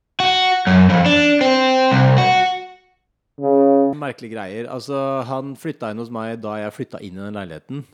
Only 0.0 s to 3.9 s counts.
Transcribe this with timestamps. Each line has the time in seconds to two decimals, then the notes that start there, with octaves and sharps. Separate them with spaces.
0.20 F#4
0.67 F#2
0.90 F2
1.06 D4
1.41 C4
1.91 C2
2.18 F#4
3.41 C#3